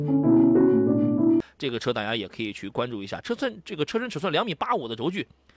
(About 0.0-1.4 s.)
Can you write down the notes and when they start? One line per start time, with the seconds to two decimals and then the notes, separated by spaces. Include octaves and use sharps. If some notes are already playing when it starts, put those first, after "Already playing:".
Already playing: D3
0.08 C#4
0.23 B2 E4
0.39 C#4
0.55 C#4 F#4
0.71 A2
0.86 B2 D4
1.02 B2
1.17 D4 E4